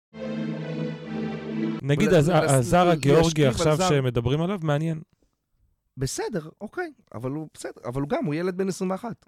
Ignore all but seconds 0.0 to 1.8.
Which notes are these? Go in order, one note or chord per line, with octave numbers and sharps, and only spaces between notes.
E2 D#3 A3 C5
B4
E2 D#3 A3 G4
E4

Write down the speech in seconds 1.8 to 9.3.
נגיד ול- הז- לס- הזר להשכיב הגיאורגי על עכשיו זר. שמדברים עליו, מעניין. בסדר, אוקיי, אבל הוא בסדר, אבל הוא גם, הוא ילד בן 21.